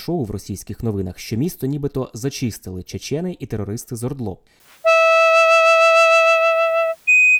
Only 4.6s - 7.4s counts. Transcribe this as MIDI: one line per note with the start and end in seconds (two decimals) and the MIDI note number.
4.85 6.90 76
7.08 7.36 99